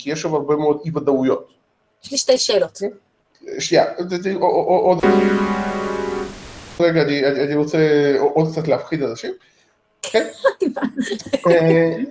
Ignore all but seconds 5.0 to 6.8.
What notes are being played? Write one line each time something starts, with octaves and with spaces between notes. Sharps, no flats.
G3 G#3 B3 C#4 F#4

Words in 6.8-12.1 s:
רגע, אני רוצה עוד קצת להפחיד אנשים. כן?